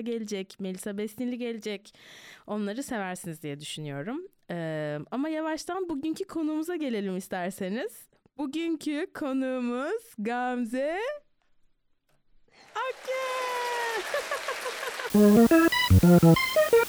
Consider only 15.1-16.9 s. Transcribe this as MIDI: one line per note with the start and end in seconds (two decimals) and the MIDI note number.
15.14 15.36 56
15.37 15.46 58
15.51 15.68 64
15.72 15.88 83
15.90 15.98 42
16.03 16.18 53
16.23 16.34 52
16.36 16.55 84
16.56 16.68 75
16.73 16.83 70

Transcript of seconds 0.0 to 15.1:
gelecek. Melisa Besnili gelecek. Onları seversiniz diye düşünüyorum. Ee, ama yavaştan bugünkü konuğumuza gelelim isterseniz. Bugünkü konuğumuz Gamze Akke.